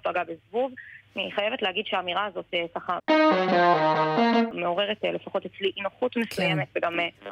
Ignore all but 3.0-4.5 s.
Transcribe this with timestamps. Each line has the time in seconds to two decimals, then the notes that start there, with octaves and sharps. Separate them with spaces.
3.10 D#4
3.32 F#3
3.48 F#3
3.52 F3
3.74 D#3
3.95 D#3
4.18 A#3
4.34 A#3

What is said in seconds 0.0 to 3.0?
פגע בזבוב. אני חייבת להגיד שהאמירה הזאת אה, ככה